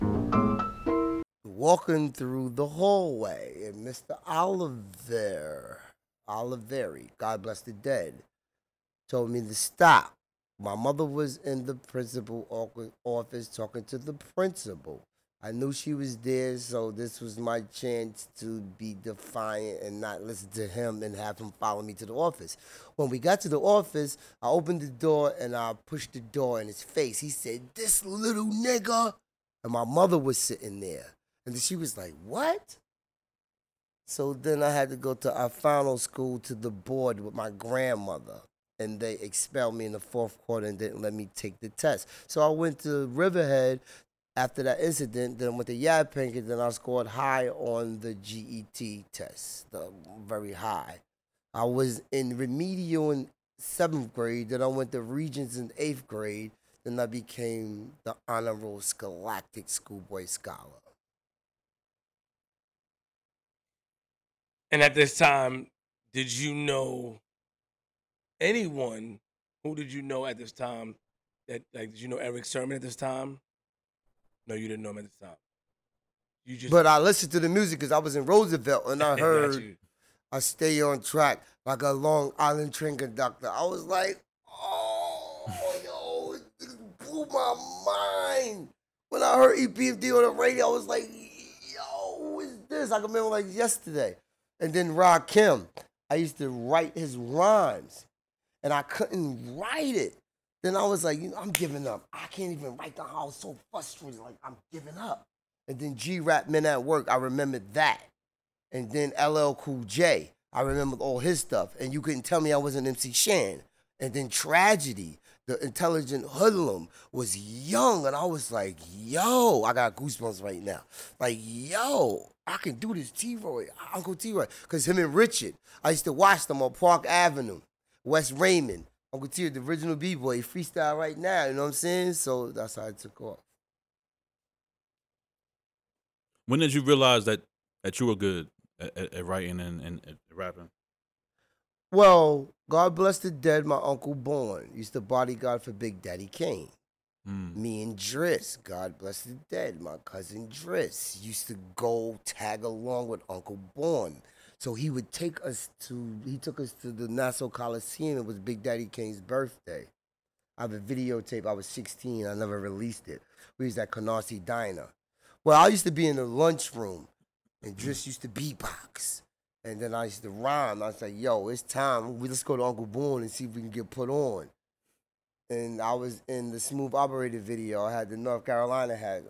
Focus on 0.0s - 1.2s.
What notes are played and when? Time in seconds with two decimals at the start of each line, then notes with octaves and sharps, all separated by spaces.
0.01 D#2 G#2
0.15 A#1
0.32 B1 A2 G#3 C6 D6 E6
0.59 E6
0.86 E4 A#4 C6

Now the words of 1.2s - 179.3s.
walking through the hallway, and Mr. Oliver, Oliveri, God bless the dead, told me to stop. My mother was in the principal office talking to the principal. I knew she was there, so this was my chance to be defiant and not listen to him and have him follow me to the office. When we got to the office, I opened the door and I pushed the door in his face. He said, This little nigga. And my mother was sitting there. And she was like, What? So then I had to go to our final school to the board with my grandmother. And they expelled me in the fourth quarter and didn't let me take the test. So I went to Riverhead after that incident. Then went to Yaphank and then I scored high on the GED test, the very high. I was in remedial in seventh grade. Then I went to Regents in eighth grade. Then I became the honorable scholastic schoolboy scholar. And at this time, did you know anyone? Who did you know at this time? That like, did you know Eric Sermon at this time? No, you didn't know him at this time. You just But I listened to the music because I was in Roosevelt and I heard. I stay on track like a Long Island train conductor. I was like, oh, yo, it blew my mind. When I heard EPMD on the radio, I was like, yo, who is this? I can remember like yesterday. And then Rakim, I used to write his rhymes and I couldn't write it. Then I was like, you know, I'm giving up. I can't even write how I was so frustrated. Like, I'm giving up. And then G Rap Men at Work, I remembered that and then LL Cool J. I remembered all his stuff, and you couldn't tell me I wasn't MC Shan. And then Tragedy, the intelligent hoodlum, was young, and I was like, "Yo, I got goosebumps right now." Like, "Yo, I can do this, T-Roy, Uncle T-Roy," because him and Richard, I used to watch them on Park Avenue, West Raymond. Uncle T, the original b-boy, he freestyle right now. You know what I'm saying? So that's how I took off. When did you realize that that you were good at, at, at writing and, and at rapping? Well, God bless the dead, my uncle Born used to bodyguard for Big Daddy Kane. Mm. Me and Driss, God bless the dead, my cousin Driss used to go tag along with Uncle Born. So he would take us to, he took us to the Nassau Coliseum. It was Big Daddy Kane's birthday. I have a videotape. I was 16. I never released it. We was at Canarsie Diner. Well, I used to be in the lunchroom, and Driss used to beatbox. And then I used to rhyme. I was like, yo, it's time. We, let's go to Uncle Boone and see if we can get put on. And I was in the Smooth Operator video. I had the North Carolina hat.